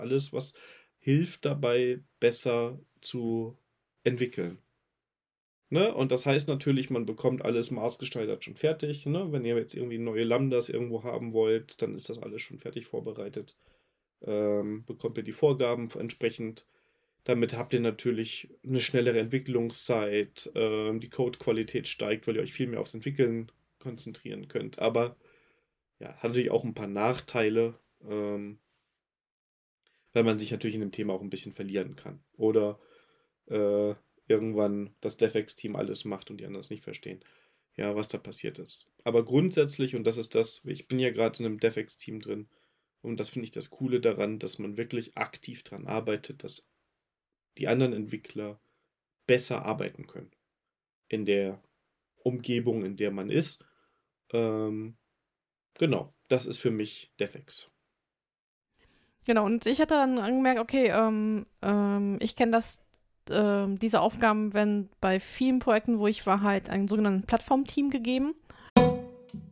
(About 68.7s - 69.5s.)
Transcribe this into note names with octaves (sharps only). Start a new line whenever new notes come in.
B3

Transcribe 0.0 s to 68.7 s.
Alles, was, hilft dabei, besser zu entwickeln. Ne? Und das heißt natürlich, man bekommt alles maßgestaltet schon fertig. Ne? Wenn ihr jetzt irgendwie neue Lambdas irgendwo haben wollt, dann ist das alles schon fertig vorbereitet. Ähm, bekommt ihr die Vorgaben entsprechend. Damit habt ihr natürlich eine schnellere Entwicklungszeit. Ähm, die Codequalität steigt, weil ihr euch viel mehr aufs Entwickeln konzentrieren könnt. Aber ja, hat natürlich auch ein paar Nachteile, ähm, weil man sich natürlich in dem Thema auch ein bisschen verlieren kann. Oder äh, irgendwann das DevEx-Team alles macht und die anderen es nicht verstehen. Ja, was da passiert ist. Aber grundsätzlich, und das ist das, ich bin ja gerade in einem DevEx-Team drin, und das finde ich das Coole daran, dass man wirklich aktiv daran arbeitet, dass die anderen Entwickler besser arbeiten können. In der Umgebung, in der man ist. Ähm, genau, das ist für mich DevEx. Genau, und ich hatte dann angemerkt, okay, ähm, ähm, ich kenne das äh, diese Aufgaben werden bei vielen Projekten, wo ich war, halt ein sogenanntes Plattformteam gegeben.